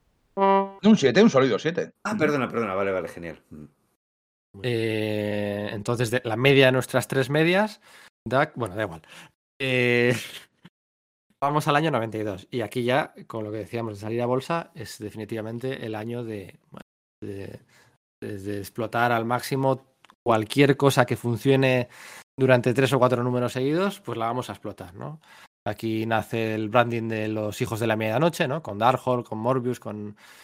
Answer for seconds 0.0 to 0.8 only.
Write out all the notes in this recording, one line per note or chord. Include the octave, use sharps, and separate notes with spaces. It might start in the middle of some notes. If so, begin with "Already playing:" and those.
G3